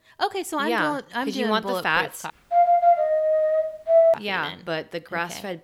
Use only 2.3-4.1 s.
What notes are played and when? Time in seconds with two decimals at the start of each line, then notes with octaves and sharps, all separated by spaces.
2.51 F5
2.66 F5
2.82 F5
2.97 D#5
3.87 E5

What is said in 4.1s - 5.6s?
Yeah, then. but the grass fed okay.